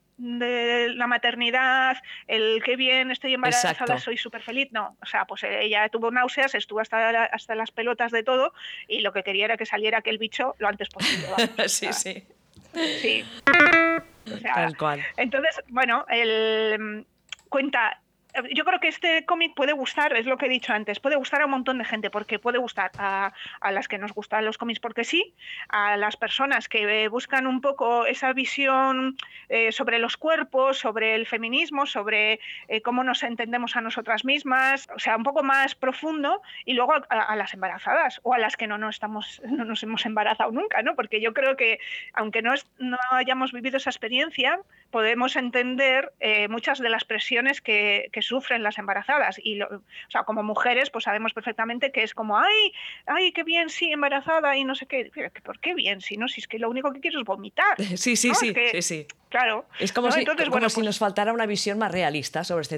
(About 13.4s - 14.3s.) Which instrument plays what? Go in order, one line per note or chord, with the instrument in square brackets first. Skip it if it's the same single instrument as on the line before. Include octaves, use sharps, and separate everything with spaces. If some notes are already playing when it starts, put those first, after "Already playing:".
[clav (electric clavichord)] C#4
F4
D4
F4
E4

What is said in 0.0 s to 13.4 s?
de la maternidad, el qué bien estoy embarazada, soy súper feliz. No, o sea, pues ella tuvo náuseas, estuvo hasta, hasta las pelotas de todo y lo que quería era que saliera aquel bicho lo antes posible. sí, sí. Sí,